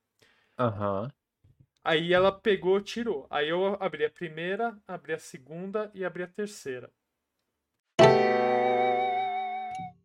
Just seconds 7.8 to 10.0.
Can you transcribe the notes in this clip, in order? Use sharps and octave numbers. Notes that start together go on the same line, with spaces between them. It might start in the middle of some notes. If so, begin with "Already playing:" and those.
B2 A3 E4 G4 A4 F#5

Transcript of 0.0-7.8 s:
Aham. Uhum. Aí ela pegou, tirou. Aí eu abri a primeira, abri a segunda e abri a terceira.